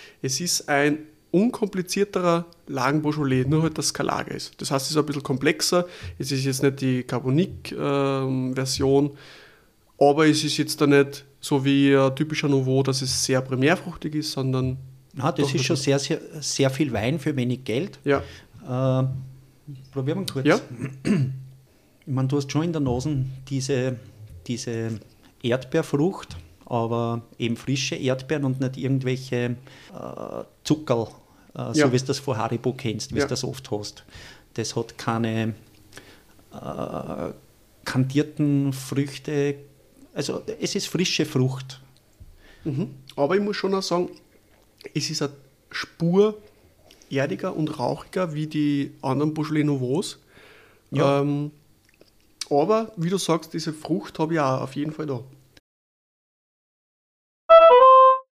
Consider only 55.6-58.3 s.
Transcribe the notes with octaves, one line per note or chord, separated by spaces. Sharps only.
E5
E5
B4
C5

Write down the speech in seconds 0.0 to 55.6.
es ist ein unkomplizierterer Lagen Beaujolais, nur halt das Skalage ist. Das heißt, es ist ein bisschen komplexer. Es ist jetzt nicht die Carbonique-Version. Ähm, aber es ist jetzt da nicht so wie ein typischer Nouveau, dass es sehr primärfruchtig ist, sondern. Na, das ist schon sehr, sehr, sehr viel Wein für wenig Geld. Ja. Äh, probieren wir kurz. Ja. Ich meine, du hast schon in der Nase diese, diese Erdbeerfrucht, aber eben frische Erdbeeren und nicht irgendwelche äh, Zuckerl, äh, ja. so wie du das von Haribo kennst, wie ja. du das oft hast. Das hat keine äh, kandierten Früchte, also es ist frische Frucht. Mhm. Aber ich muss schon auch sagen, es ist eine Spur erdiger und rauchiger wie die anderen Beaujolais Nouveaux. Ja. Ähm, aber wie du sagst, diese Frucht habe ich auch auf jeden Fall da.